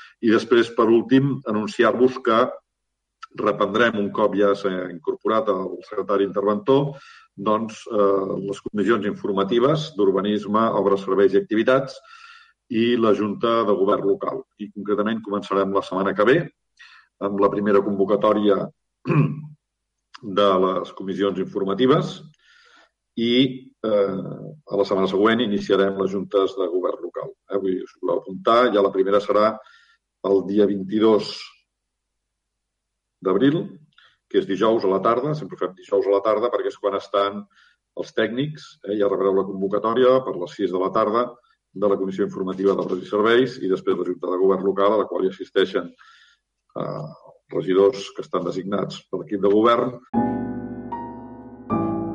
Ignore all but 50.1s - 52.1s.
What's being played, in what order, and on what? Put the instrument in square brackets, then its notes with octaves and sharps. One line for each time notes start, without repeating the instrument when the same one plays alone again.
[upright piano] C2 A#2 G3 B3 D4 G#5
A#5
A1 G2 E3 D6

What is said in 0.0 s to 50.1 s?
I després, per últim, anunciar-vos que reprendrem un cop ja s'ha incorporat el secretari interventor doncs, eh, les comissions informatives d'urbanisme, obres, serveis i activitats i la Junta de Govern Local. I concretament començarem la setmana que ve, amb la primera convocatòria de les comissions informatives i eh, a la setmana següent iniciarem les juntes de govern local. Eh? Vull us voleu apuntar, ja la primera serà el dia 22 d'abril, que és dijous a la tarda, sempre fem dijous a la tarda perquè és quan estan els tècnics, eh? ja rebreu la convocatòria per les 6 de la tarda de la Comissió Informativa d'Obres i Serveis i després la Junta de Govern Local, a la qual hi assisteixen eh, regidors que estan designats per l'equip de govern